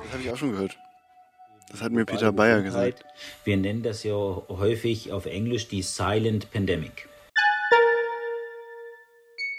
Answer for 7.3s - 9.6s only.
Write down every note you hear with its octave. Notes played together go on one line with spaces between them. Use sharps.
G#5 F#6 A6
A#4 A6
C#7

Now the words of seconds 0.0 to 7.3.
Das habe ich auch schon gehört. Das hat mir Peter Bayer gesagt. Wir nennen das ja häufig auf Englisch die Silent Pandemic.